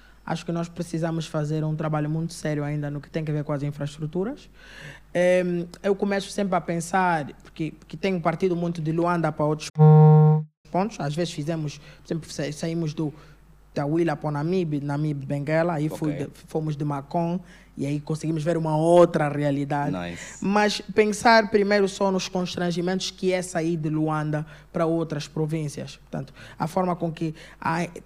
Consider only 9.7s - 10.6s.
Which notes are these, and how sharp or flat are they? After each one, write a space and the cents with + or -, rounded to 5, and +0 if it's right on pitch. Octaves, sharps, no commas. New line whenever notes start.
D#3 -20